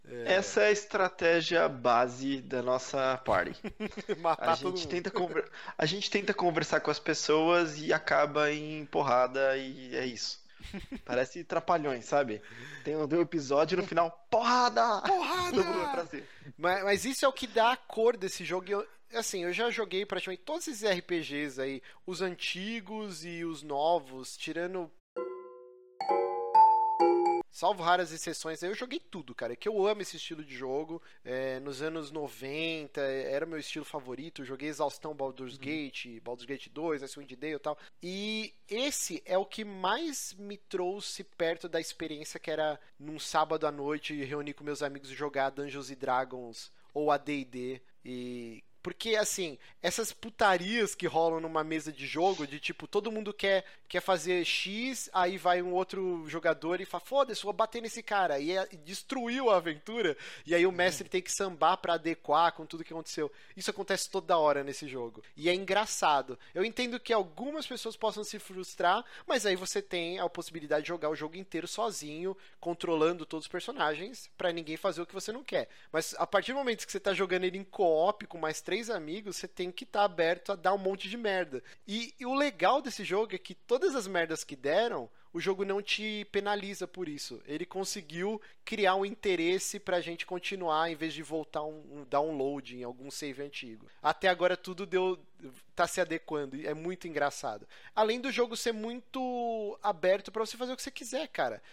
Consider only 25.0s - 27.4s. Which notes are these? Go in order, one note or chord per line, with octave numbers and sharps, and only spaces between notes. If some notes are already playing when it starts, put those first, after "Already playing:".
F#4 B4
G5
F#4 A#4 C#5 G#5
A5
F4 G#4 B4 G#5
G#5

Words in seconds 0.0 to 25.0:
É... Essa é a estratégia estratégia base da nossa party. a, gente tenta conver... a gente tenta conversar com as pessoas e acaba em porrada e é isso. Parece trapalhões, sabe? Tem um, tem um episódio no final, porrada! Porrada! mas, mas isso é o que dá a cor desse jogo. Assim, eu já joguei praticamente todos esses RPGs aí, os antigos e os novos, tirando